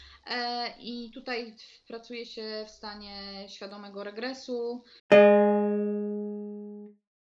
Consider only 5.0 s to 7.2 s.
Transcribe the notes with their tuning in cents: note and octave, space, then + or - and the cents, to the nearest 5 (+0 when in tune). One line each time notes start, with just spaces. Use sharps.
G#3 +0 G#4 +0 D#5 -35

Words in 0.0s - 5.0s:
E, I tutaj pracuje się w stanie świadomego regresu,